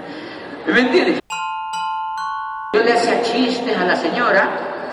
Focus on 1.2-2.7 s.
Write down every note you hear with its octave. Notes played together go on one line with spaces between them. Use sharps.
A5 C6 F6 F7
A5 C6 F6 F#7
C#6 F#6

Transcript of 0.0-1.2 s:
¿Me entiendes?